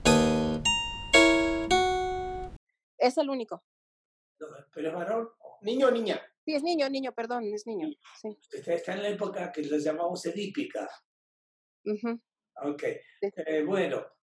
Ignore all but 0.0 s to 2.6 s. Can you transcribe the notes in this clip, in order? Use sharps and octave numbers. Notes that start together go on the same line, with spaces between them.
D#2 B4 G#5 A5 B5 D#6
A#5
E4 A#4 C#5 C#6
F#4